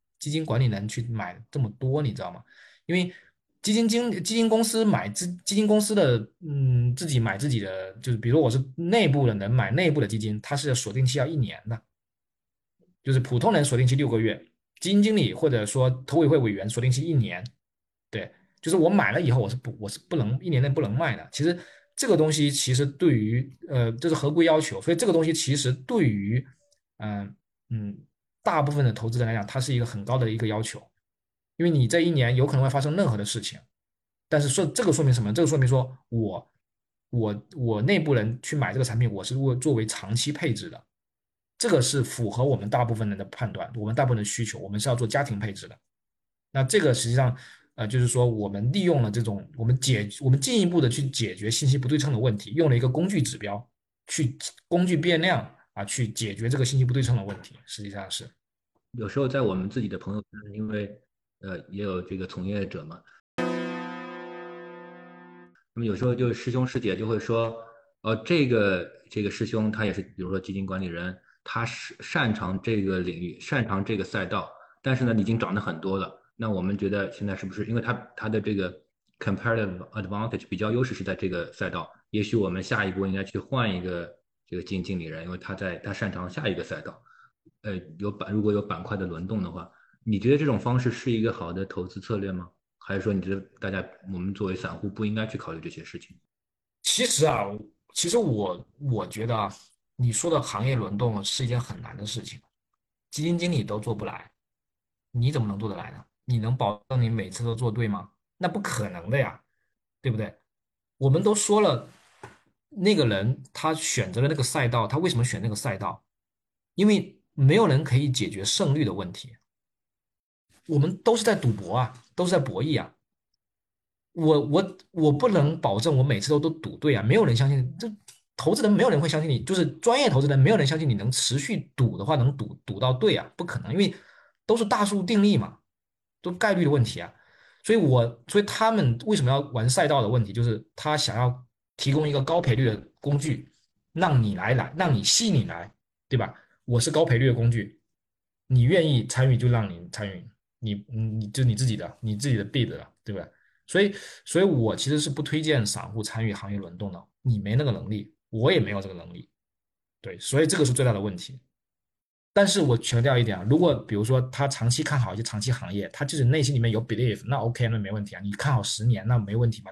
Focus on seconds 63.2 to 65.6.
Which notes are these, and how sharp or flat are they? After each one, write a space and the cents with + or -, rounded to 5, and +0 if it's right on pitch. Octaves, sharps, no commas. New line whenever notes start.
F3 +20 B3 +30 E4 -30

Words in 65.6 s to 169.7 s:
那么有时候就是师兄师姐就会说，呃，这个这个师兄他也是，比如说基金管理人，他是擅长这个领域，擅长这个赛道，但是呢，已经涨得很多了。那我们觉得现在是不是，因为他他的这个 comparative advantage 比较优势是在这个赛道，也许我们下一步应该去换一个 这个基金经理人，因为他在他擅长下一个赛道。呃，有板如果有板块的轮动的话，你觉得这种方式是一个好的投资策略吗？还是说你觉得大家我们作为散户不应该去考虑这些事情？其实啊，其实我我觉得啊，你说的行业轮动是一件很难的事情，基金经理都做不来，你怎么能做得来呢？你能保证你每次都做对吗？那不可能的呀，对不对？我们都说了，那个人他选择了那个赛道，他为什么选那个赛道？因为没有人可以解决胜率的问题。我们都是在赌博啊，都是在博弈啊。我我我不能保证我每次都都赌对啊，没有人相信。这投资人没有人会相信你，就是专业投资人没有人相信你能持续赌的话能赌赌到对啊，不可能，因为都是大数定律嘛，都概率的问题啊。所以，我所以他们为什么要玩赛道的问题，就是他想要提供一个高赔率的工具，让你来来，让你吸你来，对吧？我是高赔率的工具，你愿意参与就让你参与。你你你就你自己的你自己的 bid 了，对不对？所以所以我其实是不推荐散户参与行业轮动的，你没那个能力，我也没有这个能力，对，所以这个是最大的问题。但是我强调一点啊，如果比如说他长期看好一些长期行业，他就是内心里面有 belief，那 OK，那没问题啊。你看好十年，那没问题嘛？